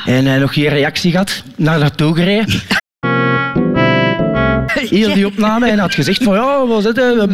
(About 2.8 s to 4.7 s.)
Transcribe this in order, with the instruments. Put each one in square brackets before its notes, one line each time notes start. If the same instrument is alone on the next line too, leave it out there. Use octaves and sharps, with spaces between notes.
[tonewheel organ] C3 F3 A#3 [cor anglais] C#4
[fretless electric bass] E3 B3 D4 [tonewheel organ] F3 G3
[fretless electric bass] B2 D3 C4 [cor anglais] E4
[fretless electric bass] D#3 F3 C#4 [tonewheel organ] A3 E5
[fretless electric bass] C2 C3 [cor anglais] C#4